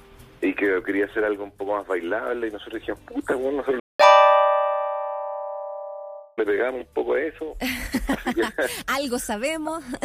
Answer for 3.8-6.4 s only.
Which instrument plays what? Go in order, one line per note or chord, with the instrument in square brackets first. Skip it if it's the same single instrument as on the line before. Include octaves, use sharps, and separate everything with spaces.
[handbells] D5 D#5 G5 A5 B5 D6